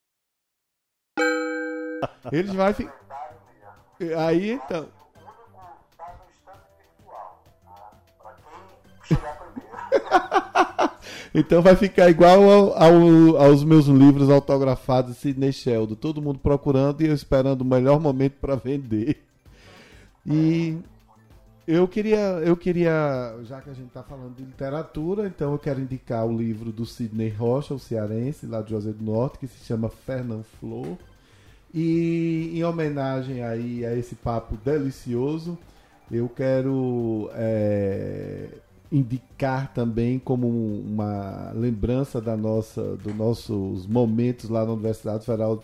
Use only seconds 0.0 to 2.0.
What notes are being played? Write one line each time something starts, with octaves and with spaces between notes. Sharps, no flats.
D#4 B4 G6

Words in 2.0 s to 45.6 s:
Ele vai ficar. Aí então. então vai ficar igual ao, ao, aos meus livros autografados Sidney Sheldon. Todo mundo procurando e eu esperando o melhor momento para vender. E eu queria, eu queria, já que a gente está falando de literatura, então eu quero indicar o livro do Sidney Rocha, o cearense, lá de José do Norte, que se chama Fernand Flor. E em homenagem aí a esse papo delicioso, eu quero é, indicar também como uma lembrança da nossa, dos nossos momentos lá na Universidade Federal de